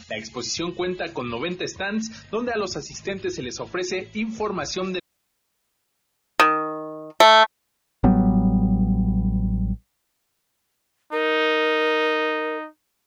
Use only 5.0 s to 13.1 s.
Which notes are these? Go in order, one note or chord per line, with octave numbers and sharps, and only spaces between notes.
D#3
A3
A1 F#3 G3 B3
D#4 A#4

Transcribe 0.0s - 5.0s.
La exposición cuenta con 90 stands donde a los asistentes se les ofrece información de